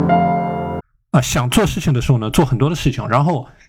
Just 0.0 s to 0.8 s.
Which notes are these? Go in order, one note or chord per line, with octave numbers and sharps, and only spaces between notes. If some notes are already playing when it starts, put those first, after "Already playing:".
Already playing: F1 F2 D3
F5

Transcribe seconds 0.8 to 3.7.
啊，想做事情的时候呢，做很多的事情，然后。